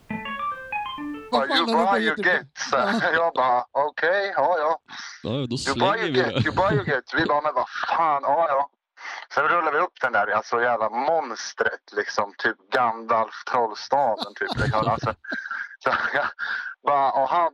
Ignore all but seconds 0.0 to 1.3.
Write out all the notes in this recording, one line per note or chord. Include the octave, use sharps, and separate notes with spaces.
A3
C#5
D6
C5
G#5
C6
D4
A4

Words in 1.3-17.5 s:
bara, you buy you get. Jag bara, okej, ja, ja. Ja, då You buy you vi get, you buy you get. Vi bara, men vad fan, ja, ja. Sen rullar vi upp den där, alltså jävla monstret liksom. Typ Gandalf, trollstaven typ. Liksom. Alltså, så, jag, bara, och han,